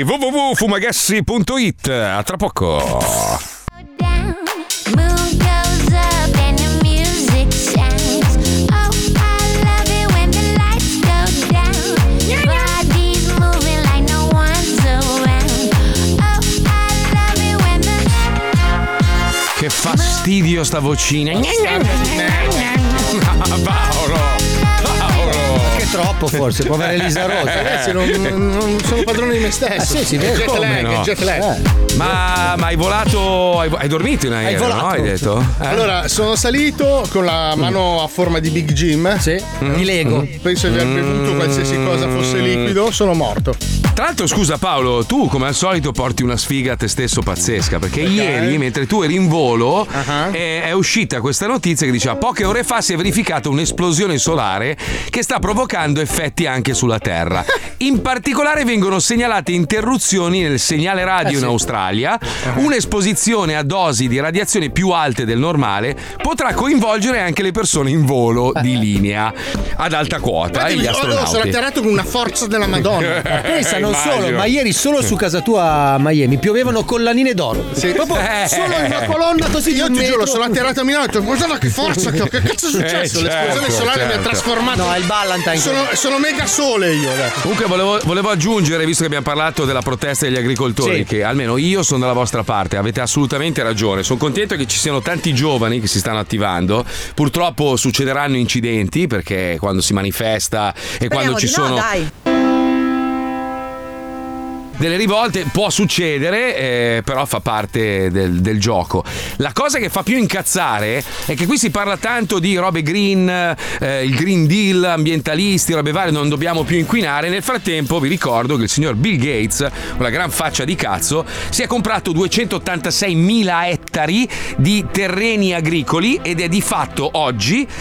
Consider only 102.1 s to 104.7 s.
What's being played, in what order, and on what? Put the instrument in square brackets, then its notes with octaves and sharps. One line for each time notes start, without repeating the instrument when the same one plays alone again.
[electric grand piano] C4 E4